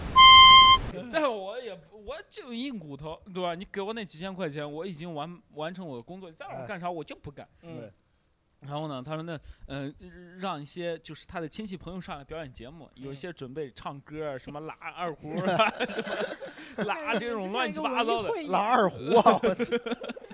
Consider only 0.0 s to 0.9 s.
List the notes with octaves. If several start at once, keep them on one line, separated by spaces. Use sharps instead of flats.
C6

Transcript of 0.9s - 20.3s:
但是我也不我就硬骨头，对吧？你给我那几千块钱，我已经完完成我的工作，再让我干啥我就不干。嗯，然后呢，他说那嗯、呃让一些就是他的亲戚朋友上来表演节目，有一些准备唱歌啊，什么拉 二胡啊，什 么拉这种乱七八糟的，拉二胡啊！我操！